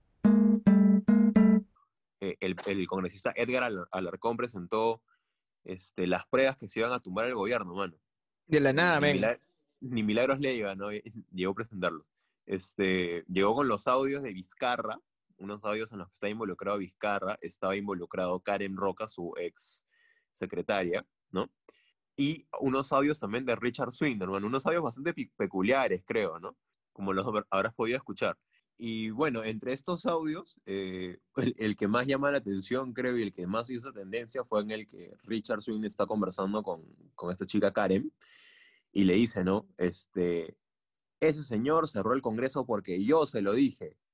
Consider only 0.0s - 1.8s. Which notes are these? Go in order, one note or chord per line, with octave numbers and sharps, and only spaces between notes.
G#3 A#3
G3 A3
G#3 A#3
G3 A3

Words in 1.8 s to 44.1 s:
eh, el, el, congresista Edgar Alarcón presentó este, las pruebas que se iban a tumbar el gobierno, mano. De la nada, ni, ni Milagros Leiva, ¿no? Llegó a presentarlos. Este, llegó con los audios de Vizcarra, unos audios en los que estaba involucrado Vizcarra, estaba involucrado Karen Roca, su ex secretaria, ¿no? Y unos audios también de Richard Swing, hermano, unos audios bastante peculiares, creo, ¿no? Como los habrás podido escuchar. Y bueno, entre estos audios, eh, el, que más llama la atención, creo, y el que más hizo tendencia fue en el que Richard Swing está conversando con, con esta chica Karen y le dice, ¿no? Este, ese señor cerró el Congreso porque yo se lo dije.